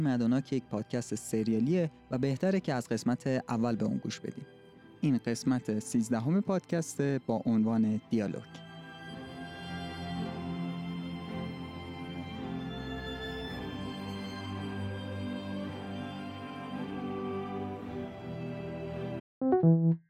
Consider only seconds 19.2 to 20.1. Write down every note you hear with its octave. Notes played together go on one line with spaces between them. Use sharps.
C4
F#4
E3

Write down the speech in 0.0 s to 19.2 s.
مدوناک یک پادکست سریالیه و بهتره که از قسمت اول به اون گوش بدیم این قسمت 13 همه پادکست با عنوان دیالوگ.